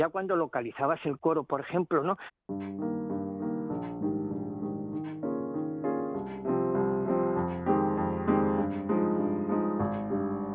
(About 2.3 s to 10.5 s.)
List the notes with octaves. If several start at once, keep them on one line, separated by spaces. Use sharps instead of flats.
G2
D#3 A#3
G2
D#3 A#3
A#1
G#2 D#3 G3
A#1
G#2 D#3 G3
D#3
A#3 C#4 F4 G#4
D#3
A#3 C#4 F4 G#4
C2
C3 F3 C4
C2
C3 F3 C4
F2
D#3 G#3 C4 G4
F2
D#3 G#3 C4 G4
G2
F3 G#3 D#4
G2
F3 G#3 D#4
G#1
G2 G3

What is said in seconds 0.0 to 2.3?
ya cuando localizabas el coro, por ejemplo, ¿no?